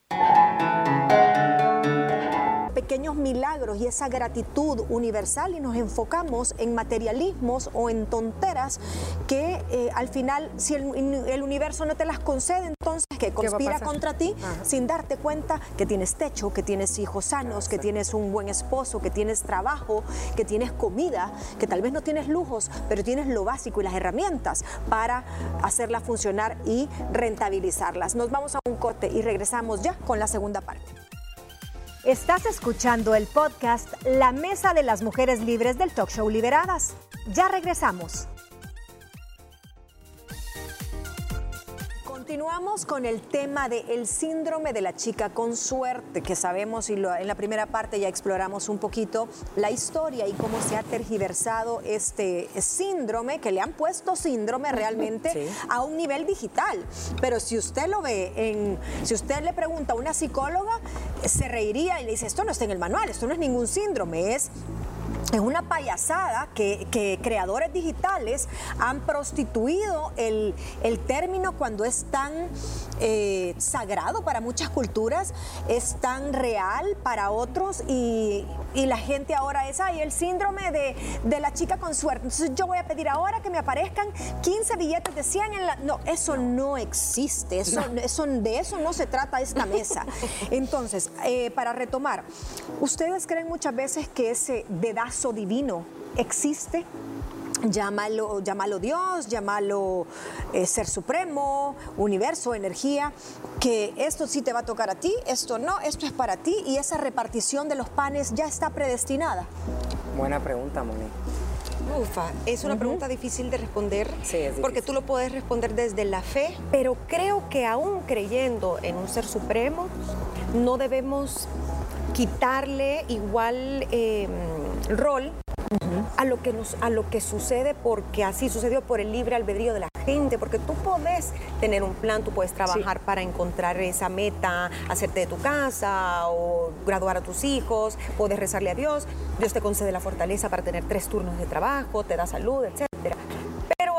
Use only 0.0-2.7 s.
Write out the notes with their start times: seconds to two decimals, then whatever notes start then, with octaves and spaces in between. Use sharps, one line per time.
0.11 F#3 G#5
0.20 A5
0.29 G#5
0.35 A2
0.60 E3
0.85 C#3
1.10 G#3 F#5
1.35 D3
1.59 A3
1.83 D3
2.08 G#3 F#5
2.20 F#5
2.27 A5
2.32 A2 G#5
2.45 A5